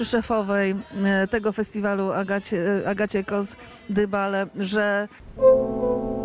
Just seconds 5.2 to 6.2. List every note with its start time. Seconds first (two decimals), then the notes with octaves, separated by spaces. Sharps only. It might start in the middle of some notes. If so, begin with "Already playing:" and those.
5.38 B2 A3 C4 C5
5.78 B4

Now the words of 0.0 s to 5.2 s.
szefowej y, tego festiwalu Agacie, Agacie Kos-Dybale, że